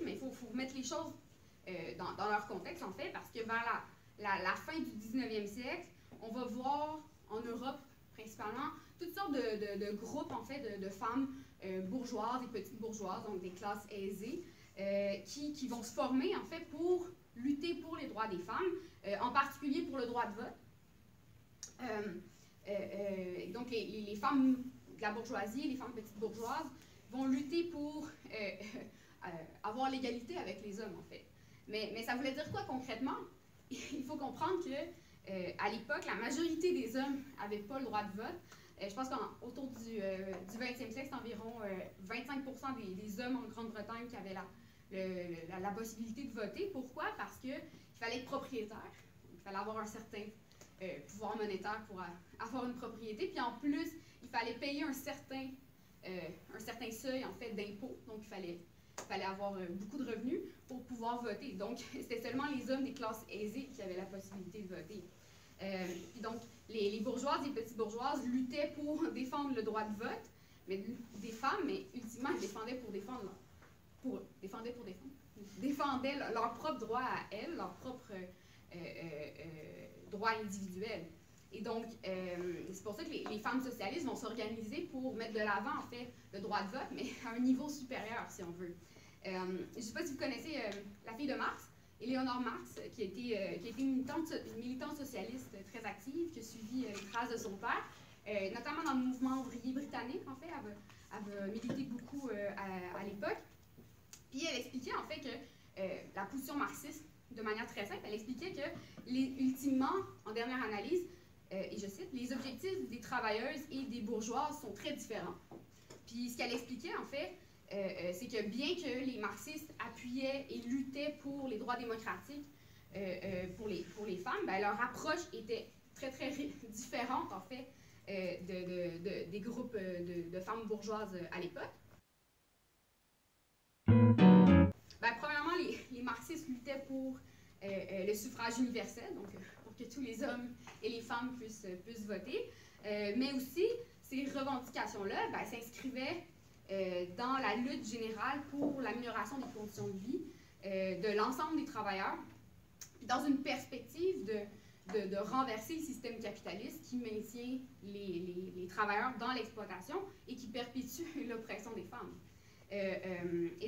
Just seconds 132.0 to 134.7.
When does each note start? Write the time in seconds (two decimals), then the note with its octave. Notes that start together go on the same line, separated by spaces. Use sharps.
133.88 A2 A#3 B4
134.18 A#2 D3 F#3 D#4 G4 B4
134.47 F2 G#3 C#4 E4 C#5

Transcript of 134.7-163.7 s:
Ben, premièrement, les, marxistes luttaient pour le suffrage universel, donc pour que tous les hommes et les femmes puissent, puissent voter, mais aussi ces revendications-là ben, s'inscrivaient euh, dans la lutte générale pour l'amélioration des conditions de vie euh, de l'ensemble des travailleurs, dans une perspective de, renverser le système capitaliste qui maintient les, travailleurs dans l'exploitation et qui perpétue l'oppression des femmes. Euh, et